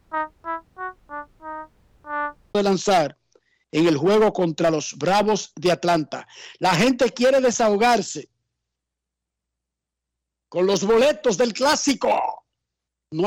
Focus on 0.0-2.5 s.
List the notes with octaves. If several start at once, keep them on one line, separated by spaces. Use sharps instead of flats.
D#4
E4
F#4
D4
D#4
D4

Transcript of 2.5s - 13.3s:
de lanzar en el juego contra los Bravos de Atlanta. La gente quiere desahogarse con los boletos del clásico. No